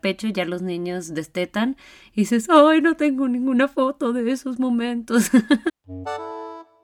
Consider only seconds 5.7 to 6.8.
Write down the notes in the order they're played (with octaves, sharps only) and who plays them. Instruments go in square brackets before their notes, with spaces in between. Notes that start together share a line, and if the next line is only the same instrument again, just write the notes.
[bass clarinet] F#2
[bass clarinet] A4 [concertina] D5 F#5 A5
[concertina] E4